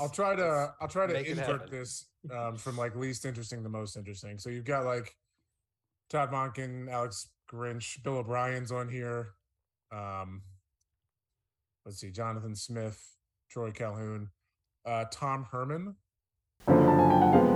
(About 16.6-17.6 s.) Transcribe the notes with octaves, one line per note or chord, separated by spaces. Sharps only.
F#1 F#2 D3 F3
A5
G#5
G5
F#5
C3 F3 G#3 B3 F5